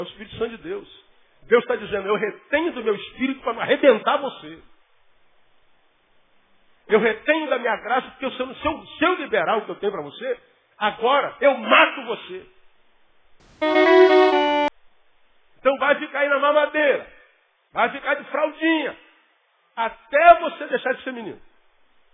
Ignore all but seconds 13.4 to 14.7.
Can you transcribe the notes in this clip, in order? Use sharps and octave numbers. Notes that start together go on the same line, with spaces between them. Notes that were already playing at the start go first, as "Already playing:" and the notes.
D#4 F#4
D#4
E4
D#4
D4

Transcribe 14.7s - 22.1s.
Então vai ficar aí na mamadeira. Vai ficar de fraldinha. Até você deixar de ser menino.